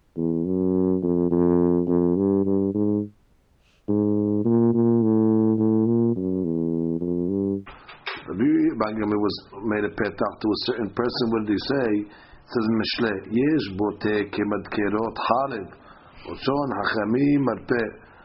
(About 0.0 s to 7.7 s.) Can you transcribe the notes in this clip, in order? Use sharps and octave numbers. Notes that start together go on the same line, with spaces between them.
E2
F#2
F2
F2
F2
G2
G2
G#2
G#2
A#2
A#2
A2
A2
A#2
F#2
E2
F2
G2